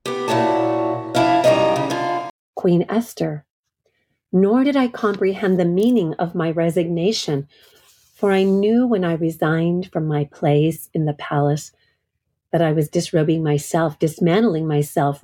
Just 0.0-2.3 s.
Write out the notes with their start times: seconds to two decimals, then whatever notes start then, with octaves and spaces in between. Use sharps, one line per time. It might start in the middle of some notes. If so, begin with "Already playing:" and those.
0.06 B3 G4
0.28 A#2 E4 F#4 C#5 A5
1.15 F2 D4 E4 E5 F5
1.44 F#2 D#3 F3 G3 D#5 A#5
1.76 C#3
1.90 D3 F4